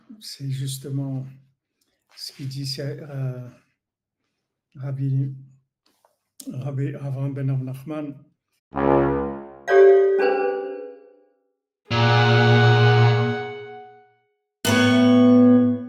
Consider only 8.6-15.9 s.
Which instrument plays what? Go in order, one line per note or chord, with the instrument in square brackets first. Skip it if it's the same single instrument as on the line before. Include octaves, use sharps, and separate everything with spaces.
[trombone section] C#2
[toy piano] G4 A4 C#5 D5 F5
C#4 D4 G#4 B4 C5
[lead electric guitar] A#2 [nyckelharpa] G#4 F#5
[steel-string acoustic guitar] A2 B3 C#5